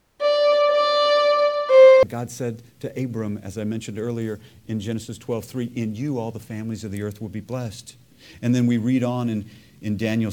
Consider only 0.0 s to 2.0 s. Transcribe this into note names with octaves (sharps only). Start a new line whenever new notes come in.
D5
D5
C5